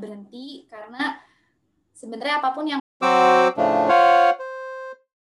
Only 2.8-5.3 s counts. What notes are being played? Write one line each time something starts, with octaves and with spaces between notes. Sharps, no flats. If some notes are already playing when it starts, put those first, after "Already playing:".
F#3 C4 F#4 C5 D6 E6
A2 C#3 F3 A3 D4
F4 C5 C#5 F5 F#5
C5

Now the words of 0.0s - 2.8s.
berhenti karena sebenarnya apa pun yang